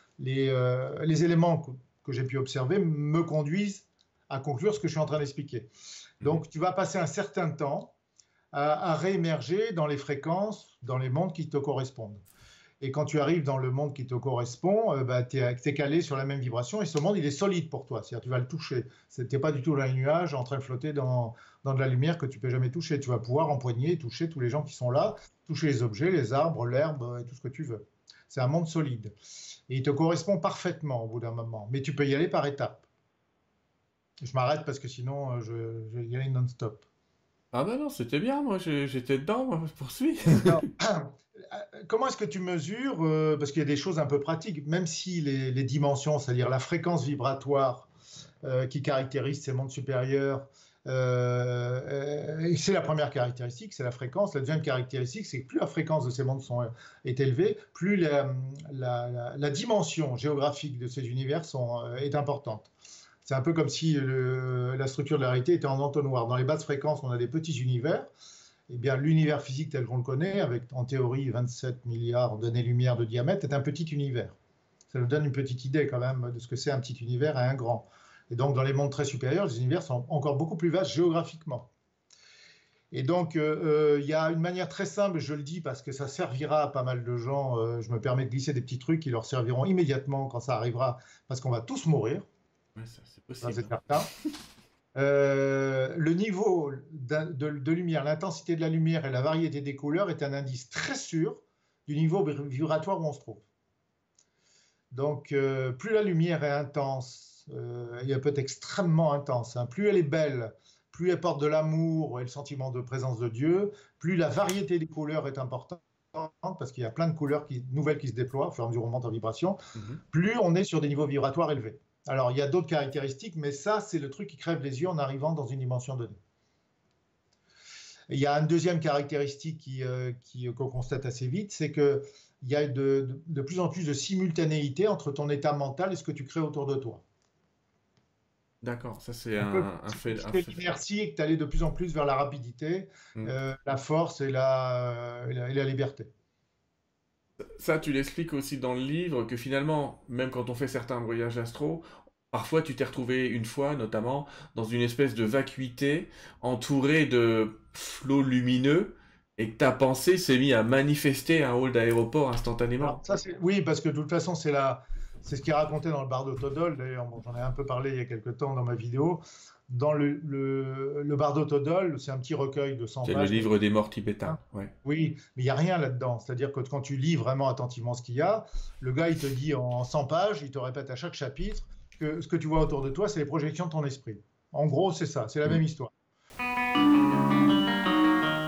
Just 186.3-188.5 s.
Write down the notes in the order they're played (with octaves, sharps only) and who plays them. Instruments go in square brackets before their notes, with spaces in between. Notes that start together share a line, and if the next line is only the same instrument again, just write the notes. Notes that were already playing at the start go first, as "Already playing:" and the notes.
[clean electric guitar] B3
B3
[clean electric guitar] C#2 [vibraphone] D4
[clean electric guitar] C#3
C#2
[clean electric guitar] G3 [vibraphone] D4
[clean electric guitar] G3
A#3
[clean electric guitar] F#3 [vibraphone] D#4
[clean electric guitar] A#3
D#3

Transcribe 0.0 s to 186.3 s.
les, euh, les éléments que, j'ai pu observer me conduisent à conclure ce que je suis en train d'expliquer. Donc, tu vas passer un certain temps à, à réémerger dans les fréquences, dans les mondes qui te correspondent. Et quand tu arrives dans le monde qui te correspond, euh, bah, tu es, calé sur la même vibration et ce monde, il est solide pour toi. C'est-à-dire tu vas le toucher. Tu n'es pas du tout dans les nuages en train de flotter dans, de la lumière que tu peux jamais toucher. Tu vas pouvoir empoigner et toucher tous les gens qui sont là, toucher les objets, les arbres, l'herbe et tout ce que tu veux. C'est un monde solide. Et il te correspond parfaitement au bout d'un moment. Mais tu peux y aller par étapes. Je m'arrête parce que sinon, euh, je, je vais y aller non-stop. Ah ben non, c'était bien, moi j'étais dedans, moi je poursuis. Comment est-ce que tu mesures, euh, parce qu'il y a des choses un peu pratiques, même si les, dimensions, c'est-à-dire la fréquence vibratoire euh, qui caractérise ces mondes supérieurs, euh, c'est la première caractéristique, c'est la fréquence. La deuxième caractéristique, c'est que plus la fréquence de ces mondes sont, est élevée, plus la, la, dimension géographique de ces univers sont, est importante. C'est un peu comme si la structure de la réalité était en entonnoir. Dans les basses fréquences, on a des petits univers. Eh bien, l'univers physique tel qu'on le connaît, avec en théorie 27 milliards d'années-lumière de diamètre, est un petit univers. Ça nous donne une petite idée quand même de ce que c'est un petit univers et un grand. Et donc, dans les mondes très supérieurs, les univers sont encore beaucoup plus vastes géographiquement. Et donc, euh, euh, il y a une manière très simple, je le dis parce que ça servira à pas mal de gens. Euh, je me permets de glisser des petits trucs qui leur serviront immédiatement quand ça arrivera, parce qu'on va tous mourir c'est possible. Euh, le niveau de, lumière, l'intensité de la lumière et la variété des couleurs est un indice très sûr du niveau vibratoire où on se trouve. Donc, euh, plus la lumière est intense, euh, elle peut être extrêmement intense, hein, plus elle est belle, plus elle porte de l'amour et le sentiment de présence de Dieu, plus la variété des couleurs est importante parce qu'il y a plein de couleurs qui, nouvelles qui se déploient au fur et à mesure où on monte en vibration, mhm. plus on est sur des niveaux vibratoires élevés. Alors, il y a d'autres caractéristiques, mais ça, c'est le truc qui crève les yeux en arrivant dans une dimension donnée. Il y a une deuxième caractéristique euh, qu'on constate assez vite, c'est qu'il y a de, plus en plus de simultanéité entre ton état mental et ce que tu crées autour de toi. D'accord, ça c'est un, fait. Merci et que tu allais de plus en plus vers la rapidité, mm. euh, la force et la, et la liberté. Ça, tu l'expliques aussi dans le livre, que finalement, même quand on fait certains voyages astro, parfois tu t'es retrouvé une fois, notamment, dans une espèce de vacuité, entouré de flots lumineux, et que ta pensée s'est mise à manifester un hall d'aéroport instantanément. ça, oui, parce que de toute façon, c'est la... c'est ce qui est raconté dans le bar Todol. D'ailleurs, j'en ai un peu parlé il y a quelques temps dans ma vidéo dans le, le, le Bardo Todol, c'est un petit recueil de 100 pages. C'est le livre des morts tibétains. Ouais. Oui, mais il n'y a rien là-dedans. C'est-à-dire que quand tu lis vraiment attentivement ce qu'il y a, le gars, il te dit en 100 pages, il te répète à chaque chapitre que ce que tu vois autour de toi, c'est les projections de ton esprit. En gros, c'est ça, c'est la mm. même histoire.